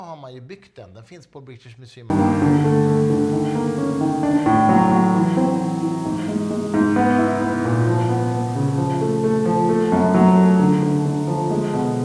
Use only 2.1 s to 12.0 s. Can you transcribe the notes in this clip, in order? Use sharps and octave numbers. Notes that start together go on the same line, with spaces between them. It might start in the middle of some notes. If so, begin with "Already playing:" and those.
Already playing: G2 D#3 G3
A#3
D3
A3
A3
D3
D#3
A#3
C#4
D#3
D4
A2
F#3
F#3
E3
C4
E3
E3
G#2
G#3
G#3
G#2
B3
E4
B3
A#2
F3
B3
B3
C#3
F3
A3
A3
F3
A3
F#2
F#3
A3
D3
D3
D3
F3
G#3
B2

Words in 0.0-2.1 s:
har man ju byggt den. Den finns på British Museum